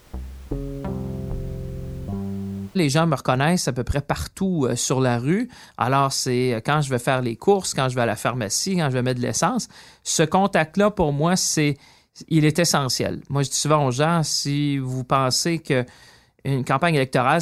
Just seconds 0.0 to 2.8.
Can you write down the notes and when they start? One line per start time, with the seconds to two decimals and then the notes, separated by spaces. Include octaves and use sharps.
0.14 C2
0.51 F1 C#3
0.84 C2 F2 C3 G3
1.30 D1
2.08 G2 G3